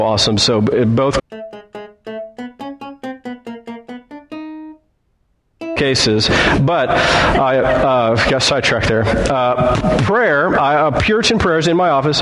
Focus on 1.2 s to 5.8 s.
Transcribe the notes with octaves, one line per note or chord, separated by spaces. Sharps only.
A3
G#3
G#3
A3
B3
C#4
C#4
C4
B3
A#3
A#3
B3
D4
D#4
E4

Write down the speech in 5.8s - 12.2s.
cases. But I uh, got sidetracked there. Uh, prayer, I, uh, Puritan prayers in my office.